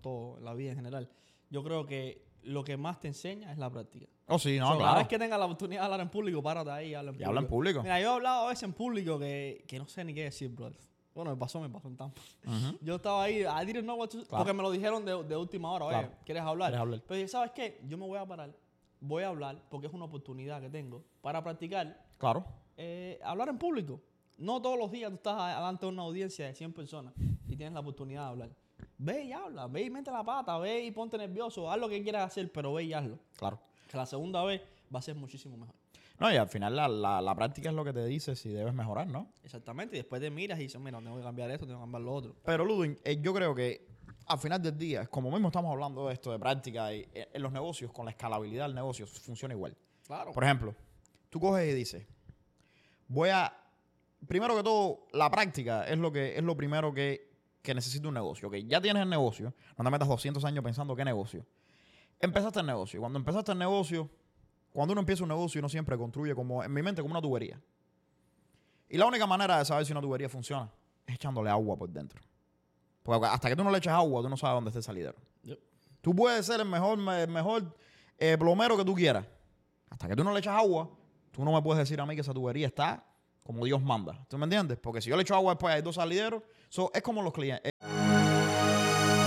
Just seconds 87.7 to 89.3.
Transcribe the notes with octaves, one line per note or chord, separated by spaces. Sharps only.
G#2 D#3 G#3 F#5 F#6
D#5 D#6
F#5 F#6